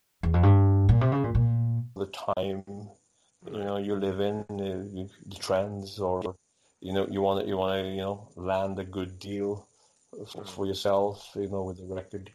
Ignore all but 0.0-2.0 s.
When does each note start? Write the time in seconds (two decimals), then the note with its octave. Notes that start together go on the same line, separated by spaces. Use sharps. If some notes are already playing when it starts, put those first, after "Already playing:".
0.23 E2
0.34 F2
0.43 G2
0.89 A#2
1.01 C3
1.12 C#3
1.24 A#2
1.35 A#2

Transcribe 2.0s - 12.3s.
the time you know you live in, uh, the trends, or you know you want to you want to you know land a good deal for, for yourself, you know, with the record